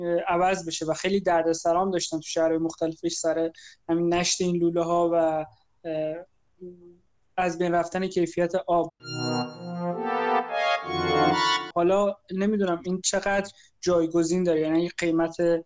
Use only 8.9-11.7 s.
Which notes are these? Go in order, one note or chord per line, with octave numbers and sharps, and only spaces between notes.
B2 D#3 F6
F3
A#3 B3 G4 A4
C#5 D#5 F5 G#5
F2 D3 D#3 F4 F#4 C#6
A#5 B5 C#6 F6 F#6 A6